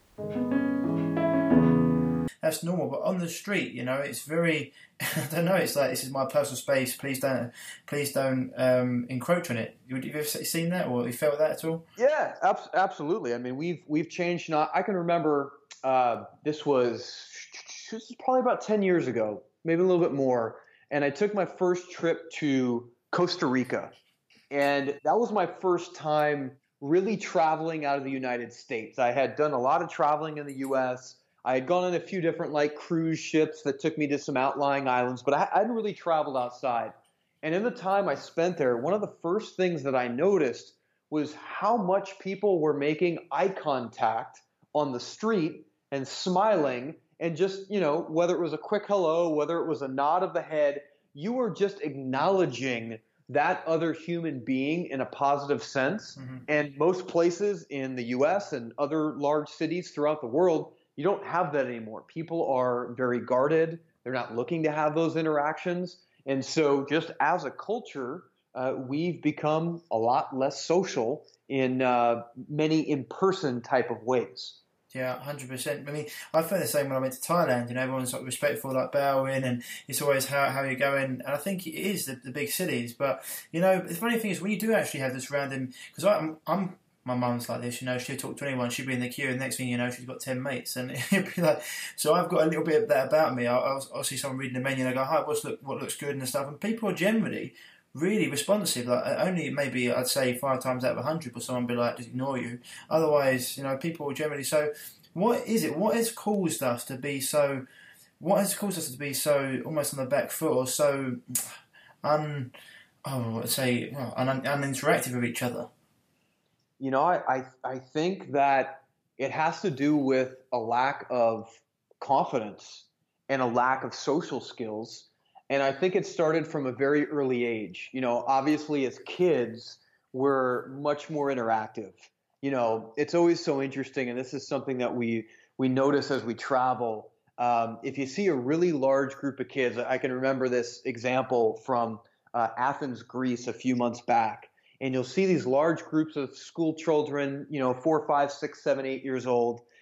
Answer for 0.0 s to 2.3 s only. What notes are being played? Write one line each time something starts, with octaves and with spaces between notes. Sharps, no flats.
G#2 D#3 G#3
B3
C#4
G#2 E3
E4
C#4
E2 C#3 E3 B3